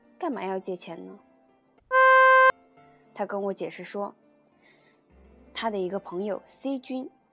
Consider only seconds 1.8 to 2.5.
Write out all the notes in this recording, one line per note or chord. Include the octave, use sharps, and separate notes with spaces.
C5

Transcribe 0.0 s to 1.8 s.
干嘛要借钱呢？